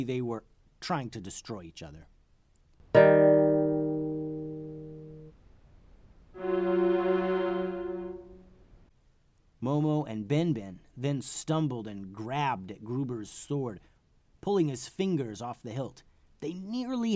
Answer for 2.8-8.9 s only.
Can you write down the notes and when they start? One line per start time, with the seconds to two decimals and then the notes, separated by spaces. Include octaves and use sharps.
2.95 D#3 G3
6.40 F#3 F4